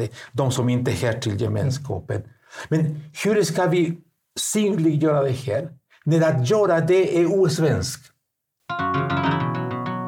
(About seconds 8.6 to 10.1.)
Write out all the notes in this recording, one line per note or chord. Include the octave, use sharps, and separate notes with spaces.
F4
F#2 F#4
C#3 E3 F4
F#2 F4
E4
C#3 E3 D#4
E4
B2
F#3
B2
F#3